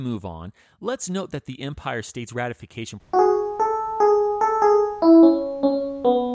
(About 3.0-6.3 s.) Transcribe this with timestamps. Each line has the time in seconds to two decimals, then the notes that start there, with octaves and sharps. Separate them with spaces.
3.13 F#4
3.19 G#4
3.60 A4
4.00 G#4
4.41 A4
4.62 G#4
5.02 E4
5.23 C#4
5.63 C#4
6.05 B3